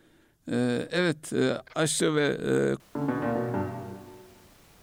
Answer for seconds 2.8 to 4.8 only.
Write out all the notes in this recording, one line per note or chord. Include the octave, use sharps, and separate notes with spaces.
D3 C#4
B2
D4
A#2
B2 F#4
G2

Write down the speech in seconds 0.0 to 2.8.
Ee, evet e, aşı ve e,